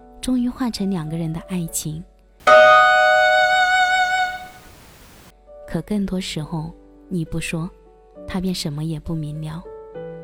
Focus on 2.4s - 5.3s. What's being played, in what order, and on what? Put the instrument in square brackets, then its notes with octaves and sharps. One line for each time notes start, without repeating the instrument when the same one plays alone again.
[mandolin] D#5 [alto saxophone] F#5